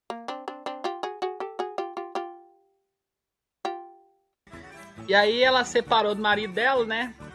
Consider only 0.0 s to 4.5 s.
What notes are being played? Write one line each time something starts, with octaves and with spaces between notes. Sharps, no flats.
A#3
C4 D4
C4 D4
C4 D4
F4 G4
F#4 G#4
F#4 G#4
G4 A4
F#4 G#4
F4 G4
F4 G4
F4 G4
F4 G4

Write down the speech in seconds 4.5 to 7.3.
e aí ela separou do marido dela, né?